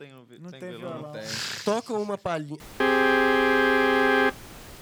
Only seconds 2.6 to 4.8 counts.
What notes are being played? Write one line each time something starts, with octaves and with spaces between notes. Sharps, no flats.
C4 G4 G#4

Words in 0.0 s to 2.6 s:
Tem, um vi- Não tem, tem violão? violão. Não tem. Toca uma palhinha.